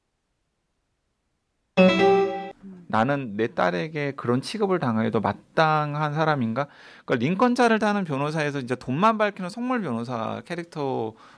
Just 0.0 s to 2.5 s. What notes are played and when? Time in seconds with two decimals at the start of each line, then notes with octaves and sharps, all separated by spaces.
1.78 F#3
1.88 E4
1.99 G4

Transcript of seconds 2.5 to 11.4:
음. 나는 내 딸에게 그런 취급을 당해도 마땅한 사람인가? 그러니까 링컨차를 타는 변호사에서 이제 돈만 밝히는 속물 변호사 캐릭터로